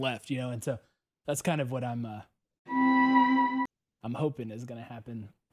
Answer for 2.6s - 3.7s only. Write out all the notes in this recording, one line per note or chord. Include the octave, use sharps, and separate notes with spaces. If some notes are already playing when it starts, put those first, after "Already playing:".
C4 B5